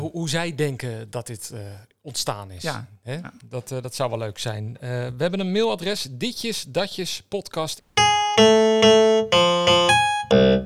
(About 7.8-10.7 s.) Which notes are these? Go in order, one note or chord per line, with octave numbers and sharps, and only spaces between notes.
G#4
A3
A3
F3
F3
G#5
C2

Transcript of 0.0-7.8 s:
hoe, hoe zij denken dat dit eh, ontstaan is. Ja. Hè? Ja. Dat, eh, dat zou wel leuk zijn. Eh, we hebben een mailadres, ditjes,